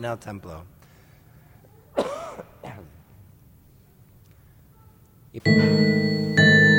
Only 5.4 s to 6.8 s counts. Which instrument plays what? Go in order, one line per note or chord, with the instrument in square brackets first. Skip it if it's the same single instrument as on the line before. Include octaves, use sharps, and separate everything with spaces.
[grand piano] G#2 D#3 A3 [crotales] B6
[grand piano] G#2 D#3 A3 [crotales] A6